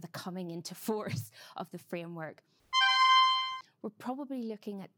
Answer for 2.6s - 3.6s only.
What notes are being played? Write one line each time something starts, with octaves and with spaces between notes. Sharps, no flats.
C6
G5
C6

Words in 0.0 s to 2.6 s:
or the coming into force of the framework,